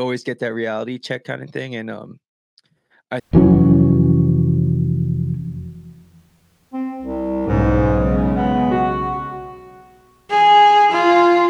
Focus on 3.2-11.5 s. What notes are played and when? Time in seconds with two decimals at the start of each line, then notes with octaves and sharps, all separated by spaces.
3.33 F1 E3 F#3 C#4
6.73 C4
7.02 C2
7.47 B1 G#2 C#3 G#3
8.35 B3
8.71 F#4
10.31 G#4
10.92 F4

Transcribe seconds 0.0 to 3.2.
always get that reality check kind of thing and um I